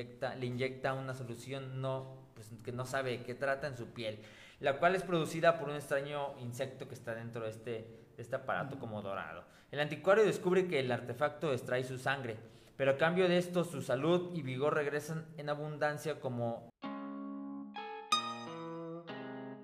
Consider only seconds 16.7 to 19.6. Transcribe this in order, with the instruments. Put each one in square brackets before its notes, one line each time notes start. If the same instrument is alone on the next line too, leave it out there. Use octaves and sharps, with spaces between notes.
[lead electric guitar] G#3 C#4
A4 G#5
[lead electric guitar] A#2 D#5 [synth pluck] D#6
[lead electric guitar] E3
C3 G#3